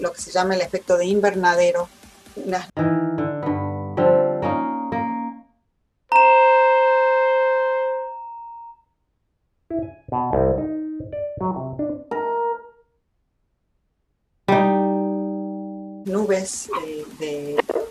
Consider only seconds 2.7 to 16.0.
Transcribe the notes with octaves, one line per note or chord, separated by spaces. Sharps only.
D#3 E3
D3
G2 B3
D3 F3 G3 C4
A#3 C#4 D#4 F5
A#3
C5 A#5 E7
E4
G#5
B2
C2
D#4
D5
F#3
C3
D4
A#4
G3 D#4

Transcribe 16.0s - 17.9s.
nubes eh, de